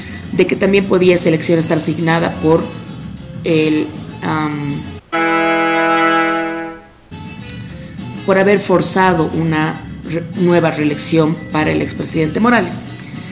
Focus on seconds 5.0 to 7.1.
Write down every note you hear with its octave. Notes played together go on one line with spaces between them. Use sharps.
E3 G#3 E4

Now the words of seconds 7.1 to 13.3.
por haber forzado una nueva reelección para el expresidente Morales.